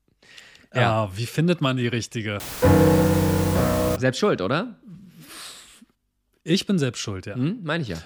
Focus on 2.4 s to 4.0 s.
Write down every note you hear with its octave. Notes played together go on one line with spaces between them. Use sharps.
F#1 F#2 D#3 B4
B1 B2 B3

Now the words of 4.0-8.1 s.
Selbst schuld, oder? Ich bin selbst schuld, ja. Hm, meine ich ja.